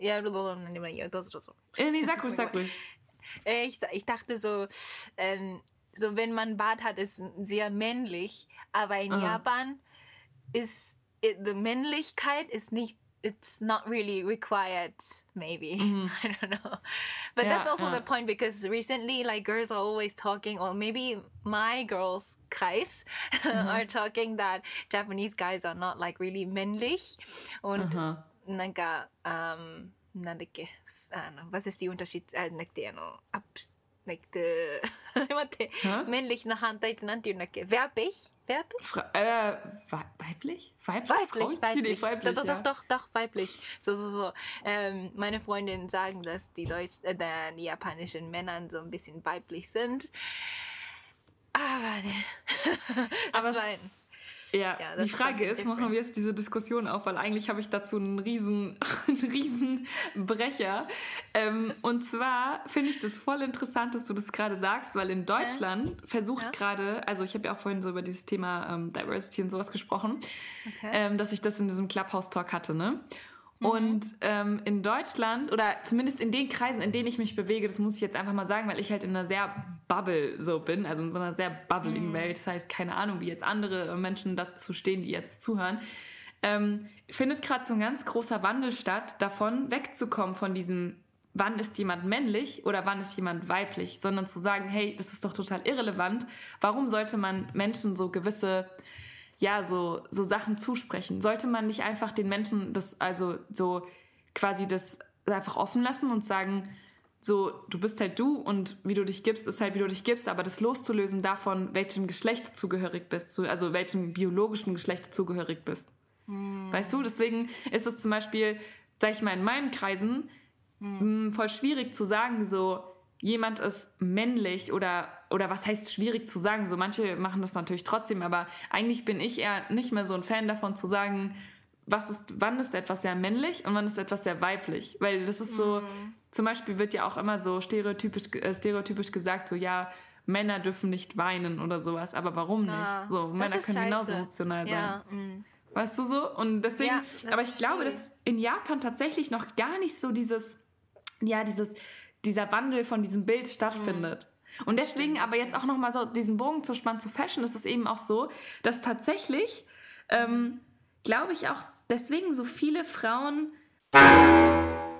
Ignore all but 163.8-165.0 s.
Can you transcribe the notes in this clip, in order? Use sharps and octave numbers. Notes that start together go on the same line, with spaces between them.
C#3
F#2
E2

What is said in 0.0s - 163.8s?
Ja, das oder so. Äh, nee, sag ruhig, sag ruhig. Ich, ich dachte so, ähm, so wenn man Bart hat, ist sehr männlich, aber in Aha. Japan ist die Männlichkeit ist nicht it's not really required maybe mm. i don't know but yeah, that's also yeah. the point because recently like girls are always talking or maybe my girls kreis mm-hmm. are talking that japanese guys are not like really männlich und uh-huh. なんか、um, なんだっけ あの、was ist die Unterschied, あ、なくて、あの、like the 待って、männlich の反対ってなんて言うんだっけ werblich? Werblich? Fra äh, weiblich? Weiblich? Weiblich, weiblich. weiblich doch, ja. doch, doch, doch, weiblich. So, so, so. Ähm, meine Freundinnen sagen, dass die, Deutsch, äh, die japanischen Männer so ein bisschen weiblich sind. Aber ne. Aber es, ja, ja die Frage ist, machen wir jetzt diese Diskussion auf, weil eigentlich habe ich dazu einen riesen, einen riesen Brecher. Ähm, und zwar finde ich das voll interessant, dass du das gerade sagst, weil in Deutschland ja. versucht ja. gerade, also ich habe ja auch vorhin so über dieses Thema ähm, Diversity und sowas gesprochen, okay. ähm, dass ich das in diesem Clubhouse-Talk hatte, ne? Mhm. Und ähm, in Deutschland oder zumindest in den Kreisen, in denen ich mich bewege, das muss ich jetzt einfach mal sagen, weil ich halt in einer sehr Bubble so bin, also in so einer sehr bubbling mhm. Welt. Das heißt, keine Ahnung, wie jetzt andere Menschen dazu stehen, die jetzt zuhören. Ähm, findet gerade so ein ganz großer Wandel statt, davon wegzukommen von diesem, wann ist jemand männlich oder wann ist jemand weiblich, sondern zu sagen, hey, das ist doch total irrelevant. Warum sollte man Menschen so gewisse ja, so, so Sachen zusprechen? Sollte man nicht einfach den Menschen das, also so quasi das einfach offen lassen und sagen, so, du bist halt du und wie du dich gibst, ist halt wie du dich gibst, aber das loszulösen davon, welchem Geschlecht du zugehörig bist, also welchem biologischen Geschlecht du zugehörig bist. Hm. Weißt du, deswegen ist es zum Beispiel, sag ich mal, in meinen Kreisen hm. voll schwierig zu sagen, so, jemand ist männlich oder, oder was heißt schwierig zu sagen, so manche machen das natürlich trotzdem, aber eigentlich bin ich eher nicht mehr so ein Fan davon zu sagen, was ist, wann ist etwas sehr männlich und wann ist etwas sehr weiblich. Weil das ist so, mhm. zum Beispiel wird ja auch immer so stereotypisch, äh, stereotypisch gesagt, so ja, Männer dürfen nicht weinen oder sowas, aber warum nicht? Ah, so, Männer können scheiße. genauso emotional sein. Ja, mm. Weißt du so? Und deswegen, ja, aber ich glaube, dass in Japan tatsächlich noch gar nicht so dieses, ja, dieses, dieser Wandel von diesem Bild stattfindet. Mm. Und deswegen stimmt, aber jetzt auch nochmal so diesen Bogen zu spannen zu Fashion, ist es eben auch so, dass tatsächlich, ähm, glaube ich auch deswegen so viele Frauen